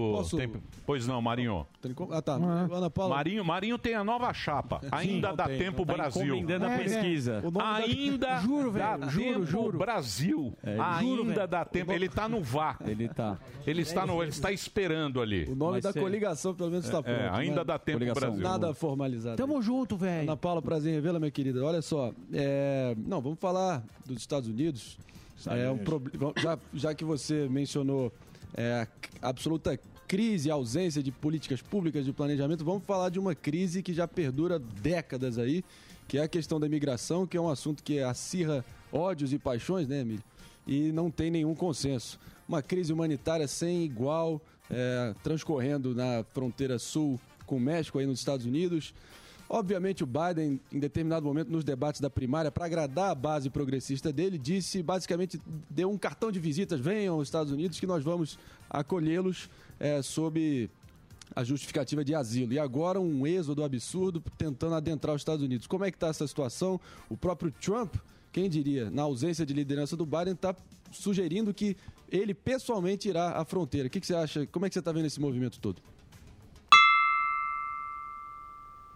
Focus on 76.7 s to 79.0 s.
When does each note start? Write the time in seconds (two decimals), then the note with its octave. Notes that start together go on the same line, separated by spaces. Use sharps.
76.72 D6 E6 C7